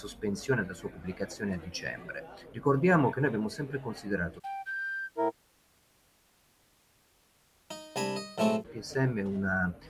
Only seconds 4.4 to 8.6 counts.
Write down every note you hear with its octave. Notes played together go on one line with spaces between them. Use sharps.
G5
G6
A2 E4 A#4
D#4
C2 D4 G#5 A#5 B5
D#5
B1 A2 G#3 A3 C4 C#6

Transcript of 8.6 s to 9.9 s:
PSM una